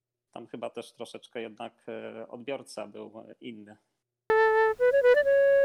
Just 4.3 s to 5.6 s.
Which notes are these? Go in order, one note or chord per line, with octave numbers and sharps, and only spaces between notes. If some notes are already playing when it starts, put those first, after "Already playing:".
Already playing: A4
B4
C#5
B4
D5
C#5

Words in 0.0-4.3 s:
Tam chyba też troszeczkę jednak odbiorca był inny.